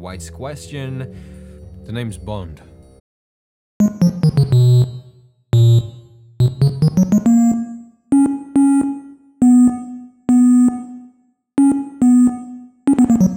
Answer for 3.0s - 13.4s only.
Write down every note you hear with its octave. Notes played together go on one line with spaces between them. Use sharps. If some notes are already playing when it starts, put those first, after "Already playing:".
G#3
F3
D#3
C#3
B2
A#2
B2
C#3
D#3
F#3
G#3
A#3
C#4
C#4
B3
B3
C#4
B3
C#4
B3
A#3
F#3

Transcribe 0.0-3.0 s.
White's question. The name's Bond.